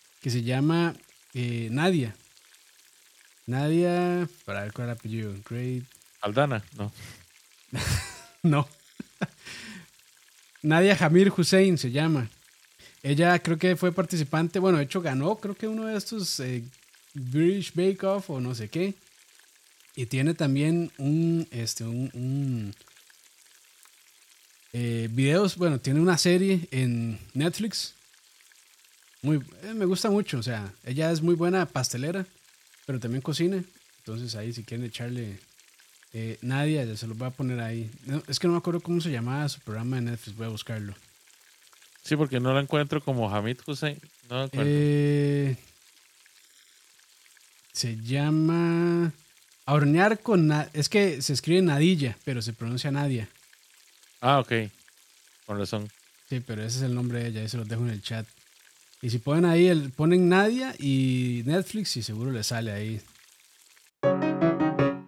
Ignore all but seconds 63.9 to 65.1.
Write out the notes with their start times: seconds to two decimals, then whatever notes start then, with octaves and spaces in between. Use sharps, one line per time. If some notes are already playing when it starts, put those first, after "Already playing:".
64.03 C#3 F#3 C#4 C#5
64.22 D#4 D#5
64.41 E3 E4
64.60 D#3 D#4
64.79 C#3 C#4